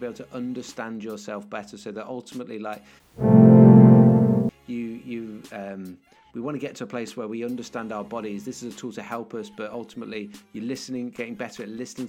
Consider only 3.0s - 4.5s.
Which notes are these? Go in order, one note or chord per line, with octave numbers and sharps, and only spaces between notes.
A2 C3 F3 G3 A3 A#3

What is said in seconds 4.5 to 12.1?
you you um, we want to get to a place where we understand our bodies. This is a tool to help us, but ultimately, you're listening, getting better at listening